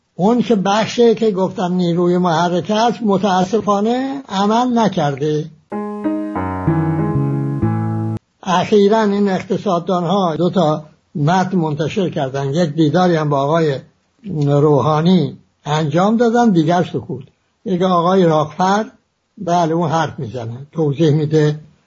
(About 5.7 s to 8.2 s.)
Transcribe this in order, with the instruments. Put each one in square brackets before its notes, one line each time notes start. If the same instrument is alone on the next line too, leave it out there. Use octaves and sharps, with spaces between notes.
[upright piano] G#3
D#4
F#2
[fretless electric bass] D#3 [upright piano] E3
[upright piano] G#3
[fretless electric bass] C#3
[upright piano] E3
[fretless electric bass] A2 [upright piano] E3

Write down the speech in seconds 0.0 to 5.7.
اون که بخشه که گفتم نیروی محرکه است متاسفانه عمل نکرده.